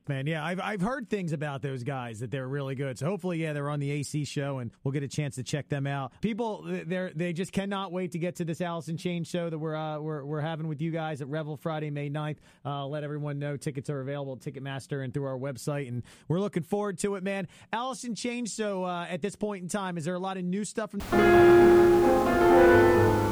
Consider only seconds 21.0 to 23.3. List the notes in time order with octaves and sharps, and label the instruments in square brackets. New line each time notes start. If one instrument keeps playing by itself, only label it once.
[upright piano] B2 G#3 [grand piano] F4
[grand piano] G#4
[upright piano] B1 [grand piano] F4
[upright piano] B2 G#3
B2
A3 C4 G#4 C5
[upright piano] B2 [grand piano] F4
[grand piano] A4
[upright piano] A3 C4 G#4 C5
[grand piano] B4
[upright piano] G#1 [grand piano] A4
[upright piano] G#2 G#3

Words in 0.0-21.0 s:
Man, yeah, I've I've heard things about those guys that they're really good. So hopefully, yeah, they're on the AC show, and we'll get a chance to check them out. People, they they just cannot wait to get to this Alice in Chains show that we're uh, we're we're having with you guys at Revel Friday, May 9th. Uh, let everyone know tickets are available at Ticketmaster and through our website, and we're looking forward to it, man. Alice in Chains. So uh, at this point in time, is there a lot of new stuff from